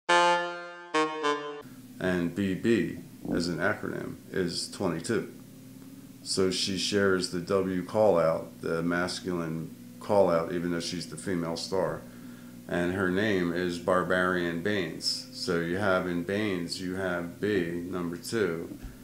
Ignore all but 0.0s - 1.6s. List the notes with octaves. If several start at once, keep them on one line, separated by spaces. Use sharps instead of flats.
F3
D#3
D3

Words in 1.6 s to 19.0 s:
and BB as an acronym is 22. So she shares the W call out, the masculine call out, even though she's the female star. And her name is Barbarian Baines. So you have in Baines, you have B, number two,